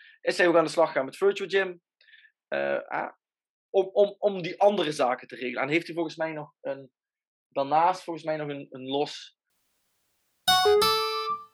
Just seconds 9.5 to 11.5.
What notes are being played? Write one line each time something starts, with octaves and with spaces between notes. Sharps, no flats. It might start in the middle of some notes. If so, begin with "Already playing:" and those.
F#5 C#6
G#4
A4 D6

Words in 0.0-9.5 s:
is hij ook aan de slag gegaan met Virtual Gym. om, om, om die andere zaken te regelen. En heeft hij volgens mij nog een, daarnaast volgens mij nog een, een los